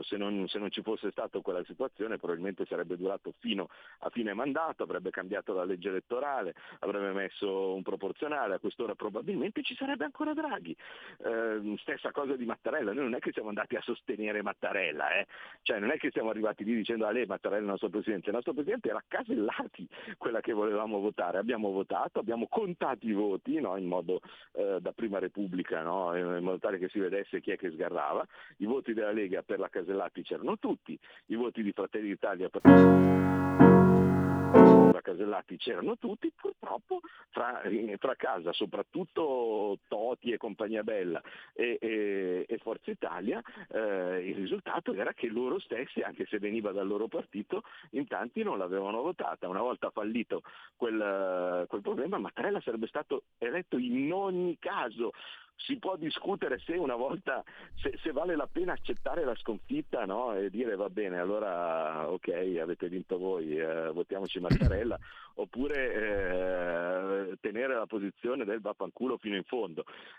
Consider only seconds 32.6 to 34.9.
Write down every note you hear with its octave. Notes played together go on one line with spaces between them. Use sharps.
F#2 C#3 F#3 A#3 C#4
F#2 C#3 F#3 A#3 C#4
C3 D#3 F#3 A3 C4